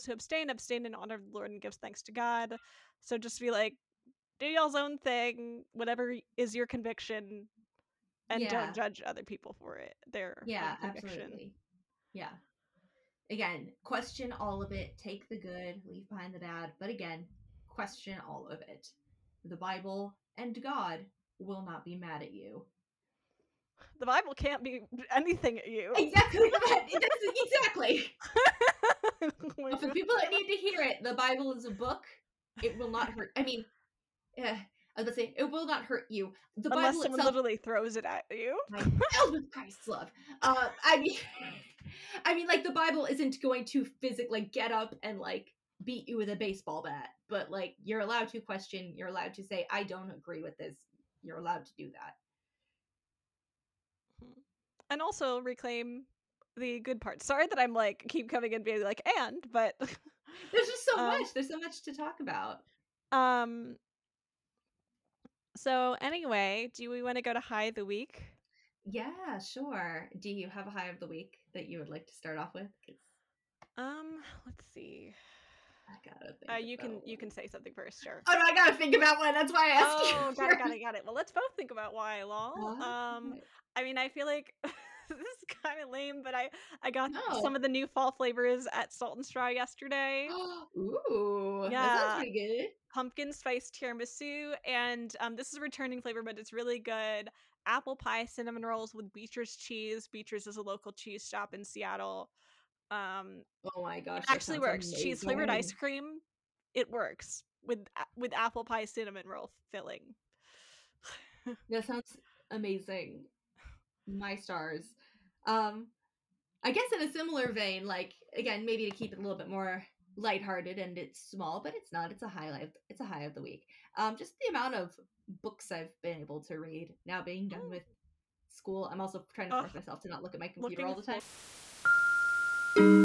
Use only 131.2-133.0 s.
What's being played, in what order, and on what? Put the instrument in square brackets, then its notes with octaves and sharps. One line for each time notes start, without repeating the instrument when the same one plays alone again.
[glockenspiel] F6
[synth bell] G3 D#4 G#4